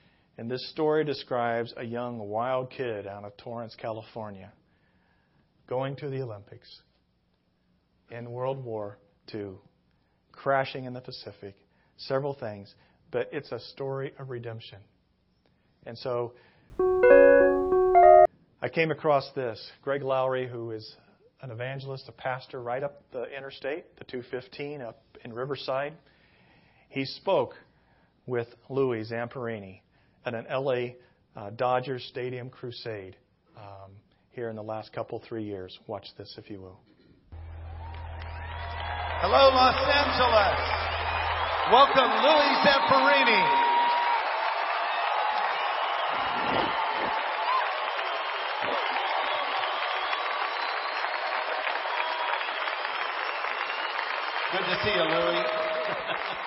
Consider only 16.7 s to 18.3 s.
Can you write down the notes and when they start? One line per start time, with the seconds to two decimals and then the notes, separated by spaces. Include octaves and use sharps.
16.79 F#4
17.03 B4
17.10 C#4 C#5
17.40 F#4
17.72 F#4
17.95 F5
18.03 F#4 D#5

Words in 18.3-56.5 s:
I came across this. Greg Laurie, who is an evangelist, a pastor right up the interstate, the 215 up in Riverside, he spoke with Louis Zamperini at an LA uh, Dodgers Stadium crusade um, here in the last couple, three years. Watch this, if you will. Hello, Los Angeles. Welcome, Louis Zamperini. Good to see you, Louis.